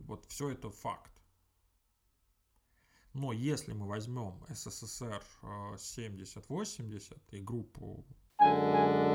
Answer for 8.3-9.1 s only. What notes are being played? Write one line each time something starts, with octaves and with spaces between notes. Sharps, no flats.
F#2 D3 G#3 D4 G#5
G#5